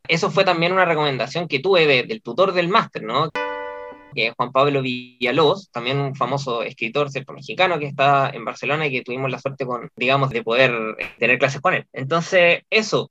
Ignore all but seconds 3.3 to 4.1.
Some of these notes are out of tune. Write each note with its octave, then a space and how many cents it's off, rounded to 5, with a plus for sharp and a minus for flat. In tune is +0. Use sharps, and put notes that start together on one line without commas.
D4 +0 B4 +0